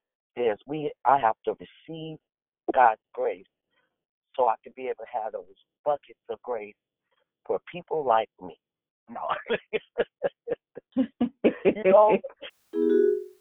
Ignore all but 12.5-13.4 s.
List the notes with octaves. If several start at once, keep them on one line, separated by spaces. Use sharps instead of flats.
B3 E4 G#4
G4
F#4 G#4